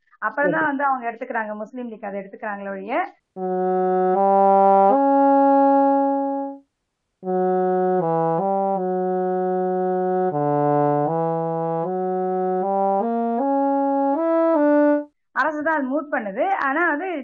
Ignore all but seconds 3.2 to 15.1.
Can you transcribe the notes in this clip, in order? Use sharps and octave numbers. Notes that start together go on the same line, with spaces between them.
F#3
G3
C#4
F#3
E3
G3
F#3
D3
E3
F#3
G3
A#3
C#4
E4
D4